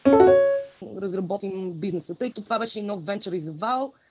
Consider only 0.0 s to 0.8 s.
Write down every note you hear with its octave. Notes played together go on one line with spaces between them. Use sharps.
C#4
A4
F#4
C#5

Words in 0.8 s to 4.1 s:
разработим бизнеса. Тъй като това беше и нов венчър и за Вал,